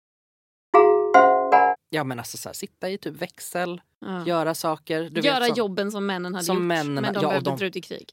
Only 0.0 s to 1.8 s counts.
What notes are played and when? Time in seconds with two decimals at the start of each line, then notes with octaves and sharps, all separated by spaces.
0.74 E4 F#4 G#4 F5 A#5
1.14 C#4 C5 E5 F#5 C6
1.52 A#4 D5 F#5 G#5 A#5 B5